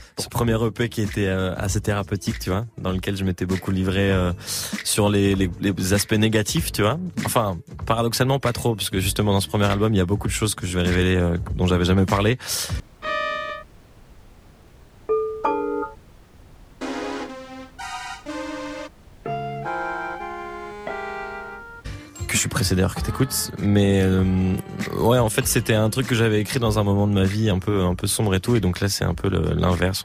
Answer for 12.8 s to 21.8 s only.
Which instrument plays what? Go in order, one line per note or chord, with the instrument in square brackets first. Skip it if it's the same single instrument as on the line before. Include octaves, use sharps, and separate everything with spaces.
[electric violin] D5 D#5
[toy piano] A4
[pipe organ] D4 G#4 A#4 [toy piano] C#5 A5 D6
[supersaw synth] C4 C#4 D#4 F4 G#4 B4
C4
F#5 G5 A#5 B5 D#6 F6
D4 D#4 C5
[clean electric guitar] C#2 A4 [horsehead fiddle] F5
[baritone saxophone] F3 [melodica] E4 A#4 C5 [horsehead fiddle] G5 [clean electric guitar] G#5
[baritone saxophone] G#3 [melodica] F4
[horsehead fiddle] G4 [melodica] A#4 [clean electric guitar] E5